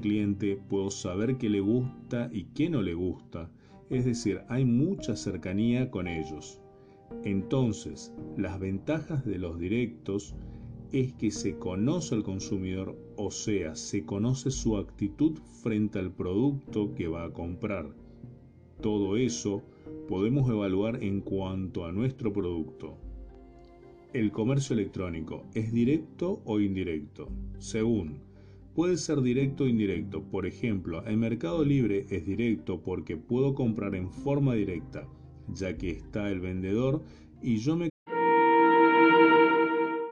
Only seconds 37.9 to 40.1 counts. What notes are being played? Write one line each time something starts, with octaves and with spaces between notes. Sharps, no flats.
E4 A#4